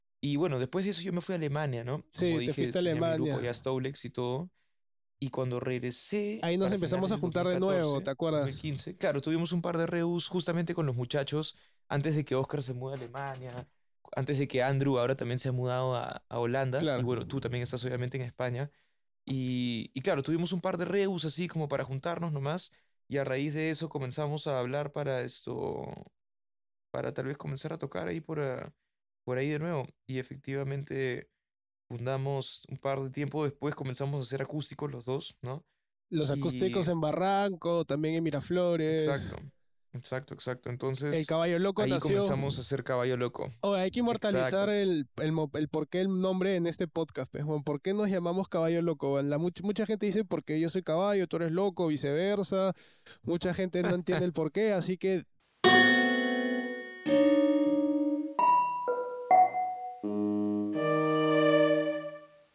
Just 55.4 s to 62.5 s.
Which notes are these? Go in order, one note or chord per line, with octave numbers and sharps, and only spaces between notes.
A3 B3 C4 F#4
D4 D#4 C#5
B5
B4
F#5
G#2
D#3 D5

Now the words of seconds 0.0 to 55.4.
Y bueno, después de eso yo me fui a Alemania, ¿no? Sí, te fuiste a Alemania. Mi grupo, ya Stolex y todo. Y cuando regresé. Ahí nos empezamos a juntar de nuevo, ¿te acuerdas? 2015. Claro, tuvimos un par de reus justamente con los muchachos antes de que Oscar se mude a Alemania, antes de que Andrew ahora también se ha mudado a, a Holanda. Claro. Y bueno, tú también estás obviamente en España. Y, y, claro, tuvimos un par de reus así como para juntarnos nomás. Y a raíz de eso comenzamos a hablar para esto. Para tal vez comenzar a tocar ahí por. Uh, por ahí de nuevo. Y efectivamente fundamos un par de tiempo después, comenzamos a hacer acústicos los dos, ¿no? Los acústicos en Barranco, también en Miraflores. Exacto. Exacto, exacto. Entonces. El caballo loco ahí comenzamos a hacer caballo loco. Oh, hay que inmortalizar el, el, el, por qué el nombre en este podcast. Pues, ¿Por qué nos llamamos caballo loco? La, mucha gente dice porque yo soy caballo, tú eres loco, viceversa. Mucha gente no entiende el por qué, así que